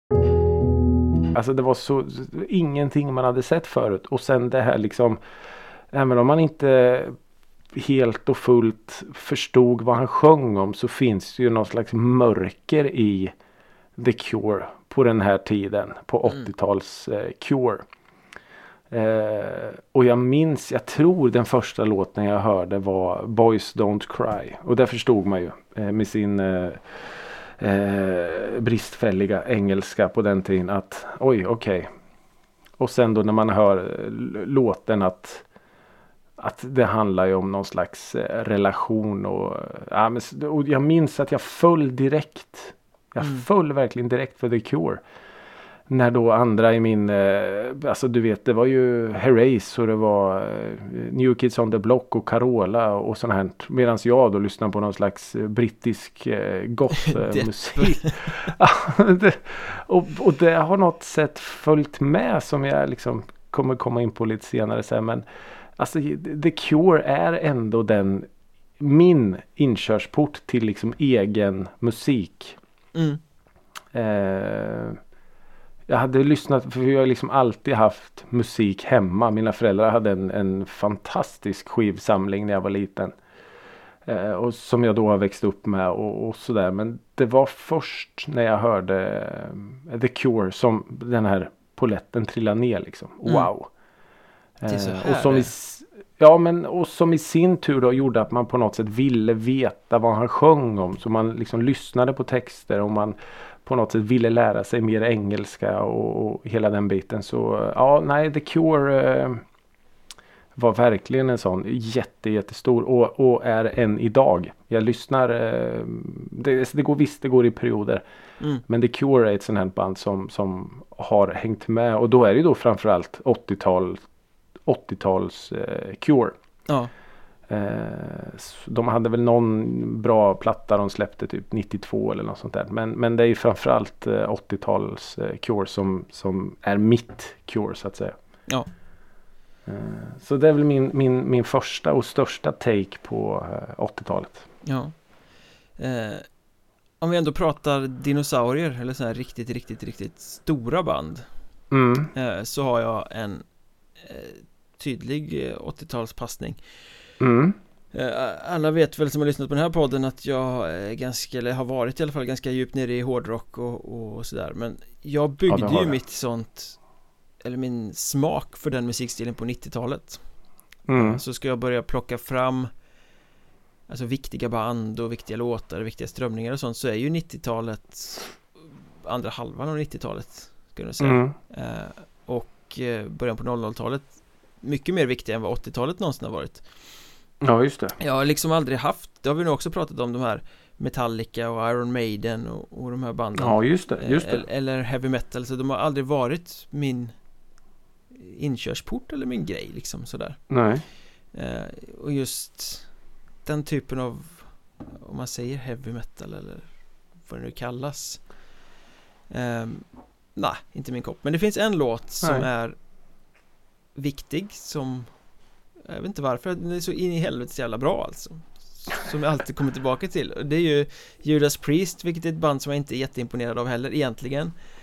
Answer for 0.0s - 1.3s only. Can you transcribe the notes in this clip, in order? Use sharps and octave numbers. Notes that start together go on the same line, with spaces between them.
E2 B2 G#4
E2 B2
E3